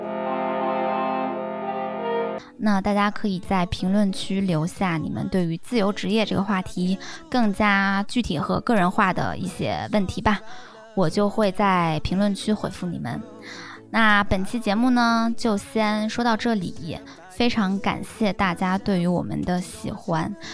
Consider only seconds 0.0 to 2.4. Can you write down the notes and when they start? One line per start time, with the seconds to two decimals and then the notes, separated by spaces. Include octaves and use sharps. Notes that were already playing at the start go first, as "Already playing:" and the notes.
Already playing: C3 F3 G#3
0.22 C4
0.57 C4
1.27 C3 F3 G#3
1.62 G4
1.97 A#4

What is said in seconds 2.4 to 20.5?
那大家可以在评论区留下你们对于自由职业这个话题更加具体和个人化的一些问题吧，我就会在评论区回复你们。那本期节目呢，就先说到这里。非常感谢大家对于我们的喜欢，